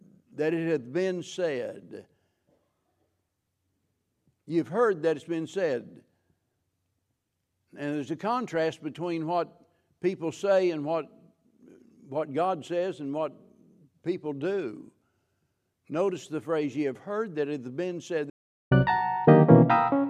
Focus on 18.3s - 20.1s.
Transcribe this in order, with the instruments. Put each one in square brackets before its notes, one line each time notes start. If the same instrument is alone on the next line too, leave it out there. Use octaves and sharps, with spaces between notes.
[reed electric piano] C2 C3 F#3 D5 F#6
F#5 A5 A#5
D3 D#3 F#3 A#3 G4 D#5
B2 D#3 E3 A#3 C#4
F5 G5 A#5 B5 D#6 E6
C#4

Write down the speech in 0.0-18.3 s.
that it hath been said. You've heard that it's been said. And there's a contrast between what people say and what, what God says and what people do. Notice the phrase, ye have heard that it has been said.